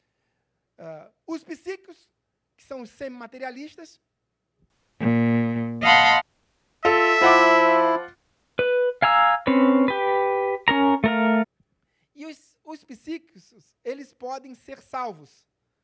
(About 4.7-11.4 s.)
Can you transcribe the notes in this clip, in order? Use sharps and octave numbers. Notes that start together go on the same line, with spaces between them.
A#2
D#5 F5 F#5 A5 B5 C6
F4 A4 E5
F3 E4 F4 F#5 D6
B4
F5 G#5 A#5 E6
C4 C#4 B4
G4 B4
C#4 A#4 A#5
A3 A#4 F5